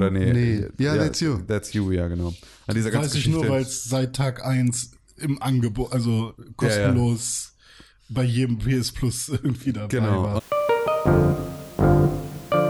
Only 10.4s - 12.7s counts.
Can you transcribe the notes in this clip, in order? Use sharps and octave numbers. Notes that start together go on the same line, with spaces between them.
D5
A#4
D#5
G1 F2 D3 F3
G1 F2 D3 F3
D3 F3 D5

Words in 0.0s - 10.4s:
oder nee, Nee. Ja, That's You. That's you, ja genau. An dieser ganzen Weiß ich nur, weil es seit Tag eins im Angebot, also kostenlos bei jedem PS Plus irgendwie dabei Genau, war.